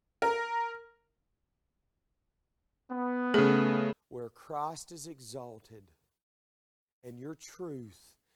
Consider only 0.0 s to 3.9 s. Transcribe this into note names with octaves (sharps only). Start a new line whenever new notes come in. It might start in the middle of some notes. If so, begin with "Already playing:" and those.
A#4
B3
C#3 A3 G#4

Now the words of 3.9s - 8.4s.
where Christ is exalted and your truth